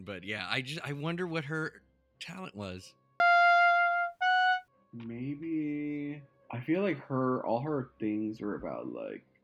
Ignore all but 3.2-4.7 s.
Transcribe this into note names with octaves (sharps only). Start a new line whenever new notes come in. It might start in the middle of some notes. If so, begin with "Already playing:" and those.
Already playing: F5
F#5